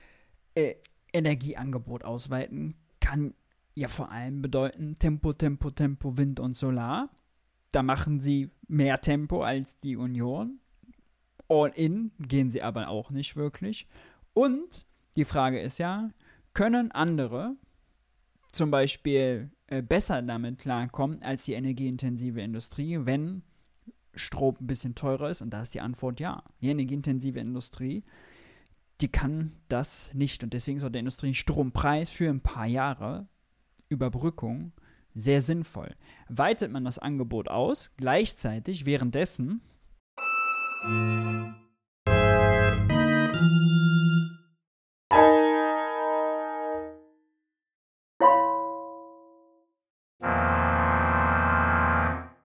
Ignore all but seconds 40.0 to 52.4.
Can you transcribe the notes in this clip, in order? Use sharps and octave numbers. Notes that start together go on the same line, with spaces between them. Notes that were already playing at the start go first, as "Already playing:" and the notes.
E6
A2 F4 E6
G1 F2 G#2 G#4 C5 E5
D3 A#3 D#4 D#5 B5
E3 F3 F6
D#4 A#4 G#5 A5 B5
E4 C#5 F5 B5 C6
E2 A#2 D#3 F3 A#3 C4